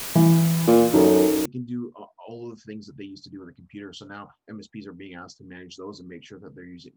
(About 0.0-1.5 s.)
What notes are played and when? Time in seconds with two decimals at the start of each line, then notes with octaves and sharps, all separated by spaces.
0.15 E3
0.67 A#2
0.94 F#2 D#4 A4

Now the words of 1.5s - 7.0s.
can do uh, all of the things that they used to do with a computer. So now msps are being asked to manage those and make sure that they're using,